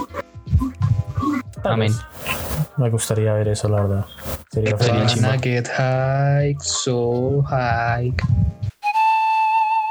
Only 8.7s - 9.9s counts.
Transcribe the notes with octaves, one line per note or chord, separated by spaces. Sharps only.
G#5
A5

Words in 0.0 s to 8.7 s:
Amén. Me gustaría ver eso, la verdad. Sería Wanna get high, so high.